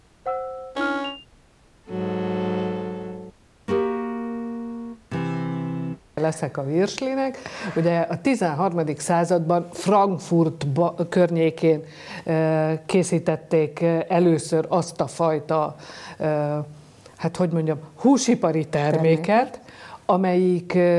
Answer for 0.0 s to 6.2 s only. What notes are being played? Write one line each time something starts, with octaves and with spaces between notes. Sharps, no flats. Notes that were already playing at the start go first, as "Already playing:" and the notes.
C5 F#5 E6
C#4 D4 E4 F6
F7
G#2 F#3 A4
A#3 F#4 G4 A#4
C3 E3 C4